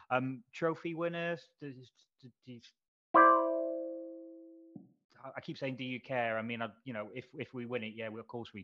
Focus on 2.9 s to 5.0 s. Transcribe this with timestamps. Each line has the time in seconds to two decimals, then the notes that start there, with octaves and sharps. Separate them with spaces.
3.14 E4 C5 D5